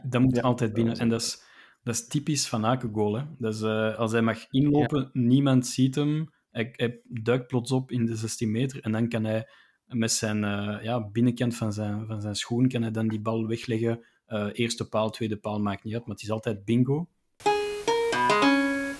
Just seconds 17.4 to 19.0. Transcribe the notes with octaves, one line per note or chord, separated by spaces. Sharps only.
G#4
A#4
B2
G#3
C#4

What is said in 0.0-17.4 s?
Dat moet ja, altijd binnen. Dat en dat is, dat is typisch Van Aken goal. Hè. Dus, uh, als hij mag inlopen, ja. niemand ziet hem. Hij, hij, duikt plots op in de 16 meter en dan kan hij met zijn uh, ja, binnenkant van zijn, van zijn schoen kan hij dan die bal wegleggen. Uh, eerste paal, tweede paal, maakt niet uit, maar het is altijd bingo.